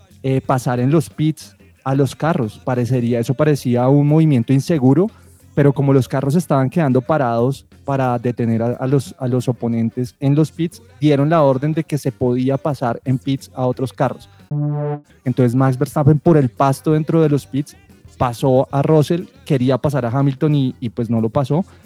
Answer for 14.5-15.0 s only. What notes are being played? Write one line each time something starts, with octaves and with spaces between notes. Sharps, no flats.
D3